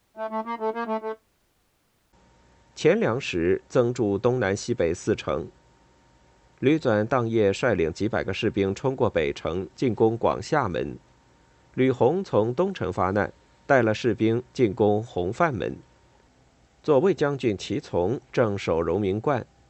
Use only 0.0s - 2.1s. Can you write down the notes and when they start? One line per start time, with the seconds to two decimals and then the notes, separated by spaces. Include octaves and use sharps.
0.17 A3
0.31 A3
0.45 A#3
0.60 A3
0.74 A#3
0.87 A3
1.02 A3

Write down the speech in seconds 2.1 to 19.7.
前凉时，增筑东南西北四城。吕纂当夜率领几百个士兵冲过北城，进攻广厦门。吕弘从东城发难，带了士兵进攻弘范门。左卫将军齐从正守荣明观，